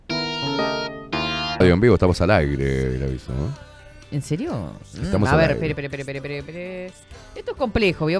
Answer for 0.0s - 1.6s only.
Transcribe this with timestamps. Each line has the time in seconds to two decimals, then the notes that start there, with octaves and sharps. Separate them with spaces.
0.10 D#3 B3 E4 A#4
0.42 C#3 A4
0.59 A3 G4 A4 D#5
1.13 D#2 E4 F4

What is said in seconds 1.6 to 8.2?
radio en vivo, estamos al aire, el aviso, ¿no? ¿En serio? Mm, Estamos a al ver, espere, espere, espere, espere, espere. Esto es complejo, ¿vio?